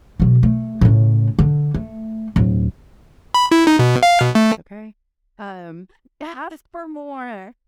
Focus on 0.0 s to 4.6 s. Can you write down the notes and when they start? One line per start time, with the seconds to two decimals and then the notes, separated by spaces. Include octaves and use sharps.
0.20 B2 F#3
0.43 A3
0.81 A2 C#3
1.39 D3
1.74 A3
2.36 D1
3.34 B5
3.51 E4
3.67 D#4
3.79 B2
4.03 F5
4.21 B2
4.35 A3